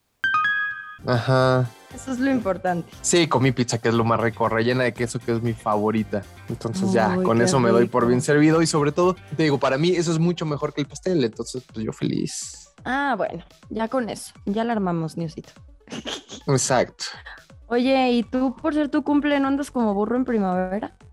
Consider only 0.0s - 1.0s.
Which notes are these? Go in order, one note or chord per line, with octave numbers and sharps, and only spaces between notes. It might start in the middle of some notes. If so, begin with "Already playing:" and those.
G6
D#6
G#6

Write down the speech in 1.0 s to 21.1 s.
Ajá. Eso es lo importante. Sí, comí pizza, que es lo más rico, rellena de queso, que es mi favorita. Entonces ya, con eso me doy por bien servido y sobre todo, te digo, para mí eso es mucho mejor que el pastel, entonces pues yo feliz. Ah, bueno, ya con eso. Ya la armamos, Newsito. Exacto. Oye, ¿y tú por ser tu cumple no andas como burro en primavera?